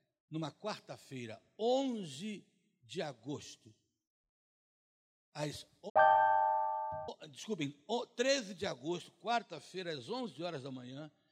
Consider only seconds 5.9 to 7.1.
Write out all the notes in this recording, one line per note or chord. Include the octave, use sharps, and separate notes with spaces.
D#5 G5 A5 D6 G6